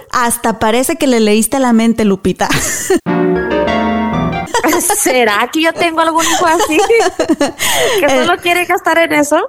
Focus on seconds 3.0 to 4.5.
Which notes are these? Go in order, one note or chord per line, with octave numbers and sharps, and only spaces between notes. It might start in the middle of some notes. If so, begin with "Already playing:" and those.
F3 G3 A#3 D4 F#4
C2 A#4 G#6
D#4 G#4 C5 D5 A#5
E2 A3 F5 A#5 C#6 B6
A#1 E3 F#3 B3 D6
F5 G5